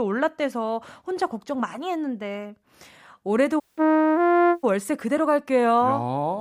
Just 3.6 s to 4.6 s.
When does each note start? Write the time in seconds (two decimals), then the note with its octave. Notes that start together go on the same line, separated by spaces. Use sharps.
3.79 D#4
4.17 F4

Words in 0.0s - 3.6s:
올랐대서 혼자 걱정 많이 했는데 올해도